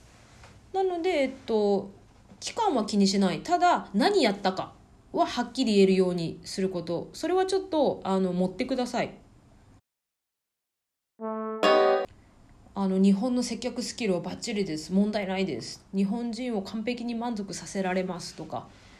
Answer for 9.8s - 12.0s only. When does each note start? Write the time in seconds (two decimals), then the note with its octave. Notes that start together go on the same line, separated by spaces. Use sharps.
11.21 A3
11.63 B3 G4 C#5 D#5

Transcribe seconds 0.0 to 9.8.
なので、えっと、期間は気にしない。ただ、何やったか。ははっきり言えるようにすることそれはちょっとあの持ってください